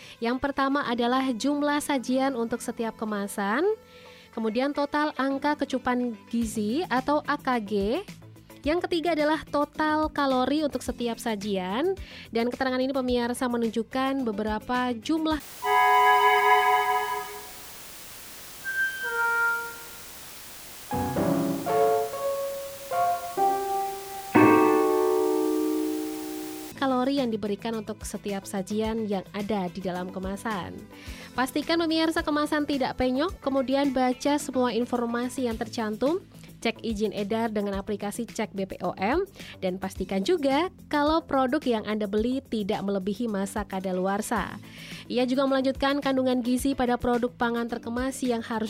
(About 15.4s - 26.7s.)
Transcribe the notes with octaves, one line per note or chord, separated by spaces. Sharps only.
G#4 F#5 A#5 B5
G6
A#4
C2 F#2 B3 G#5
E3 F3 G3 C#4 D4 E4
A4 C#5 F5
C#5
C5 F5 C#6
G4
B3 D#4 F#4 G4 A4 C5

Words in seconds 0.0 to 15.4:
Yang pertama adalah jumlah sajian untuk setiap kemasan, kemudian total angka kecupan gizi atau AKG, yang ketiga adalah total kalori untuk setiap sajian dan keterangan ini pemirsa menunjukkan beberapa jumlah